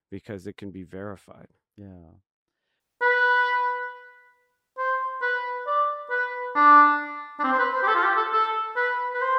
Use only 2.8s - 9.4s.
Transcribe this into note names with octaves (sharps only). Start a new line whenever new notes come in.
B4
C5
B4
D5
B4
D4
D4
C4
C5
B4
C5
G4
A4
F4
G4
A4
A4
B4
B4
C5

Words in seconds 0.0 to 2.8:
because it can be verified Yeah.